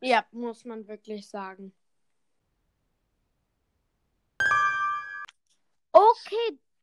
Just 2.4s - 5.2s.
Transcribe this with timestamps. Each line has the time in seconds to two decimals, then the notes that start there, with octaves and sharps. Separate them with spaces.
4.40 G6
4.46 G#6
4.51 D6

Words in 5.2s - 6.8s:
Okay,